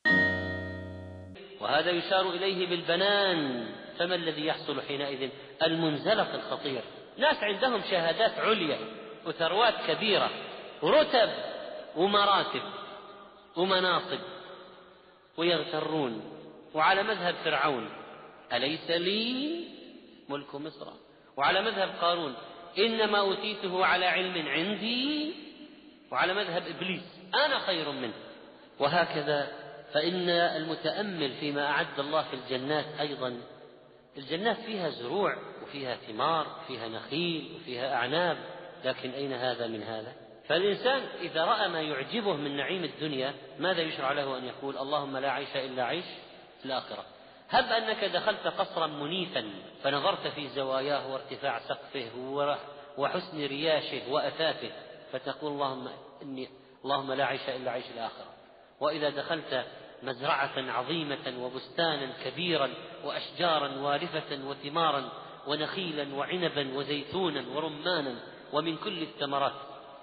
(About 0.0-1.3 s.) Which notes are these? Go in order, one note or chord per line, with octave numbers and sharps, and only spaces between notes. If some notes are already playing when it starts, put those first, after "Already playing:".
F#2 B3 D#4 A#6